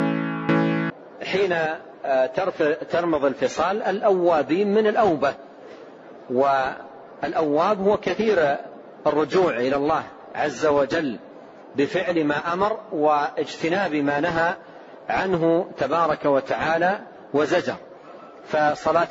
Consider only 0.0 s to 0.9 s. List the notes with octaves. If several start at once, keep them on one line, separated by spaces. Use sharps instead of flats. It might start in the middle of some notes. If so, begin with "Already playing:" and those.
Already playing: E3 A3 C#4
E3 A3 C#4